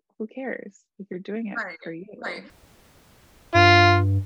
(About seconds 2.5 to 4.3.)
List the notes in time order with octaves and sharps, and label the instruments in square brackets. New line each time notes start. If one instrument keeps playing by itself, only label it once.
[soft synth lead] G2 [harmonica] F4